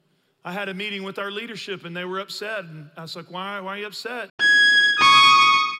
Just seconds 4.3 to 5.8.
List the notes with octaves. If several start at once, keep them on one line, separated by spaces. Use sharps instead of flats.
G#6
C#6 D#6